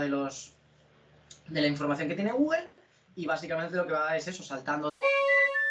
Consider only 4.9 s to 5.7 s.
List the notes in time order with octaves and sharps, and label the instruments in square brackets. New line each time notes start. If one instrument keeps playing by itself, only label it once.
[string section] C#5 [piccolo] D7
[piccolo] B6
A6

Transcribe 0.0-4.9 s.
de los de la información que tiene Google y básicamente lo que va es eso, saltando